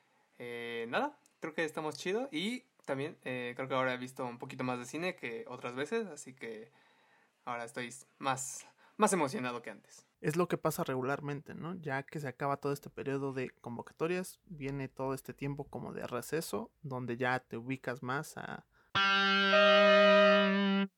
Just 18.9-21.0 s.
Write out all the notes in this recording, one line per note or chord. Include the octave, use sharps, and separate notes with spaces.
G3
D#5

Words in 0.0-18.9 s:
Eh, nada, creo que estamos chido y también eh, creo que ahora he visto un poquito más de cine que otras veces, así que ahora estoy más, más emocionado que antes. Es lo que pasa regularmente, ¿no? Ya que se acaba todo este periodo de convocatorias, viene todo este tiempo como de receso, donde ya te ubicas más a